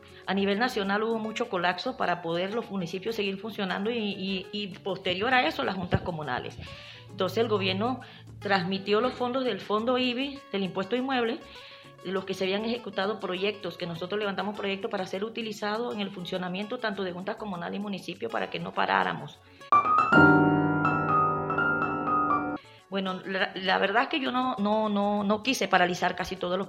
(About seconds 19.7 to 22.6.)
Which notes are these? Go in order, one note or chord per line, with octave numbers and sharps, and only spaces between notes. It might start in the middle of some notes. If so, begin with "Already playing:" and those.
D6
D#6
E6
G1 G2 D#3 F#3 F6
E6
D#6
E6
F6
E6
D#6
D6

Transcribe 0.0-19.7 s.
a nivel nacional hubo mucho colapso para poder los municipios seguir funcionando y, y posterior a eso las juntas comunales. Entonces el gobierno transmitió los fondos del fondo IBI, del impuesto inmueble, los que se habían ejecutado proyectos, que nosotros levantamos proyectos para ser utilizados en el funcionamiento tanto de juntas comunales y municipios para que no paráramos.